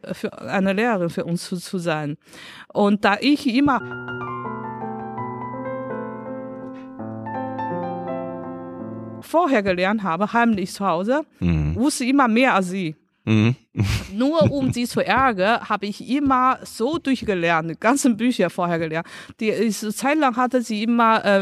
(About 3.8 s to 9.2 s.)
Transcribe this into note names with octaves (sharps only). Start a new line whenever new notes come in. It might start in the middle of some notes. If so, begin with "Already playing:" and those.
Already playing: B2 F6
F6
B2 F6
D6
C6
A3 B5
A5
A3 G5
G5
B2 B5
B5
C4
C5
A3 B4
C4
C4
A2
A5
C4 G5
A5
F3
G5
C4 E5
C4
A2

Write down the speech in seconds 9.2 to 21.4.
vorher gelernt habe, heimlich zu Hause, mhm. wusste immer mehr als sie. Mhm. Nur um sie zu ärgern, habe ich immer so durchgelernt, die ganzen Bücher vorher gelernt. Die ist, Zeit lang hatte sie immer äh,